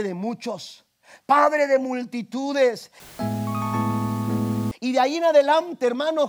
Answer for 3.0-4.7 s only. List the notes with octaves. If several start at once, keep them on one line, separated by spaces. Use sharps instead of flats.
A2 G#3 B3 E5 G#5
C#6
D#6
A5 C#6
A2 G#3 B3 A5 C#6
A2 G#3 B3